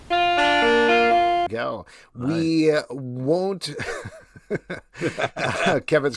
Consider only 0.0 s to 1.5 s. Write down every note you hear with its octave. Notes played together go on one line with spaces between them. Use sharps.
F4
D4
A#3
F4
F4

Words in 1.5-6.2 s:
go. We won't. Kevin's